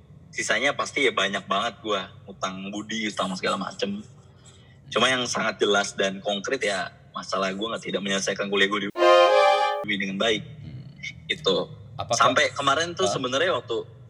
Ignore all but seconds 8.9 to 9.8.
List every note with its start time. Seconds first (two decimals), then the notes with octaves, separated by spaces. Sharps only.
8.98 F4 C5 D#5 G5
9.31 G#4 D5 G5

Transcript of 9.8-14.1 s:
UI dengan baik. Hmm. itu Apakah sampai kemarin tuh sebenarnya waktu